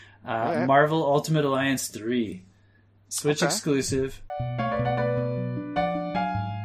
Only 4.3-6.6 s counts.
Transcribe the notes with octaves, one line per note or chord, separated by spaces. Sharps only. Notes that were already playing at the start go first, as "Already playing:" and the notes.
Already playing: D5 F#5
B2
A3 C#5 F5
B4 D5
B2
D5 F#5
A3 B4 D5
B2
F#3
D4
F3 D5 F#5
D4
F#3 F5 G#5
G#2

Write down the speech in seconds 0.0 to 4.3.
Uh, Alright. Marvel Ultimate Alliance 3. Switch Okay. exclusive.